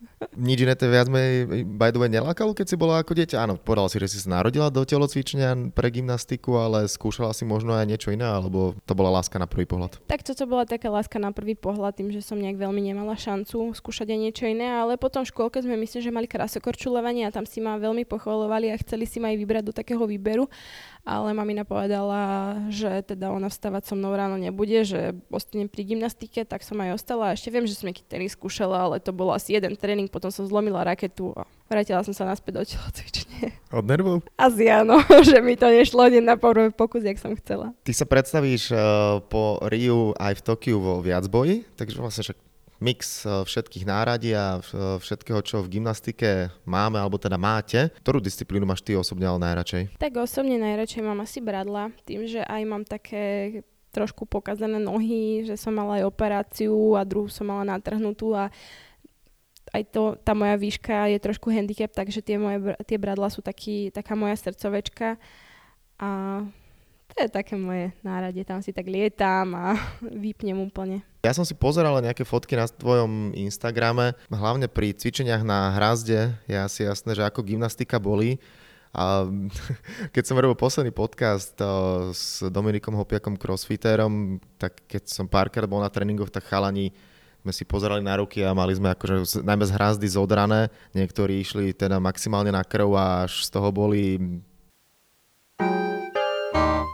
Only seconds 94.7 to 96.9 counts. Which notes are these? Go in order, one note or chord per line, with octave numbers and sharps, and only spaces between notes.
F#3 G#3 F4 F#4 G5
G#4 C5 D5 F6 G6
D#2 A2 D#4 G4 D5 C6 D6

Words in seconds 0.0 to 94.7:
Nič iné to viac menej by the way nelákalo, keď si bola ako dieťa? Áno, povedala si, že si sa narodila do telocvičenia pre gymnastiku, ale skúšala si možno aj niečo iné, alebo to bola láska na prvý pohľad? Tak toto bola taká láska na prvý pohľad, tým, že som nejak veľmi nemala šancu skúšať aj niečo iné, ale potom v škôlke sme myslím, že mali krasokorčulovanie a tam si ma veľmi pochvalovali a chceli si ma aj vybrať do takého výberu ale mamina povedala, že teda ona vstávať so mnou ráno nebude, že ostanem pri gymnastike, tak som aj ostala. Ešte viem, že som nejaký tenis skúšala, ale to bol asi jeden tréning, potom som zlomila raketu a vrátila som sa naspäť do telocvične. Od nervov? Asi áno, že mi to nešlo hneď na prvý pokus, jak som chcela. Ty sa predstavíš uh, po Riu aj v Tokiu vo viacboji, takže vlastne však mix eh, všetkých náradí a eh, všetkého, čo v gymnastike máme, alebo teda máte. Ktorú disciplínu máš ty osobne ale najradšej? Tak osobne najradšej mám asi bradla, tým, že aj mám také trošku pokazané nohy, že som mala aj operáciu a druhú som mala natrhnutú a aj to, tá moja výška je trošku handicap, takže tie moje tie bradla sú taký, taká moja srdcovečka a to je také moje nárade, tam si tak lietam a vypnem úplne. Ja som si pozeral nejaké fotky na tvojom Instagrame, hlavne pri cvičeniach na hrazde je asi jasné, že ako gymnastika boli. A keď som robil posledný podcast eh, s Dominikom Hopiakom crossfiterom, tak keď som párkrát bol na tréningoch, tak chalani sme si pozerali na ruky a mali sme akože najmä z hrazdy zodrané. Niektorí išli teda maximálne na krv a až z toho boli